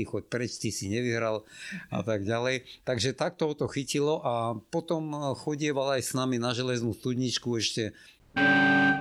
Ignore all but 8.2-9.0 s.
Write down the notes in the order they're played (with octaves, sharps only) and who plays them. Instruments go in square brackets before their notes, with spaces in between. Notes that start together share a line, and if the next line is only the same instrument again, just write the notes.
[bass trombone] D3 [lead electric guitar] G3 C#4 [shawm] G5